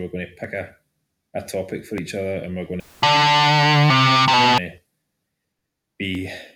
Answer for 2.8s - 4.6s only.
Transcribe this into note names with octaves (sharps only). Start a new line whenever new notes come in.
D3
C3
C3
B2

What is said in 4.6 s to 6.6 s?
to be